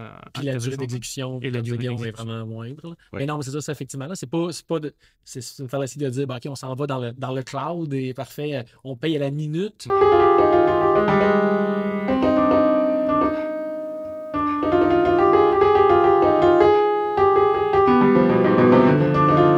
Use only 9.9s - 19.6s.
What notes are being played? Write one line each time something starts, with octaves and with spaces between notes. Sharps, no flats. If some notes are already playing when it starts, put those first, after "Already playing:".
Already playing: G4
G#4
F4
G4
D#4
F4
F4
G4
G#3
G3
G#3
C4
D#4
D4
D#4
D4
D#4
D4
D#4
F4
D#4
F4
F4
G4
G#4
G4
G#4
G4
F4
G4
D#4
F4
G#4
G4
G#4
G#4
G4
B3
G3
F3
B2
G#2
B2
C3
D3
F3
D4
D#4
F4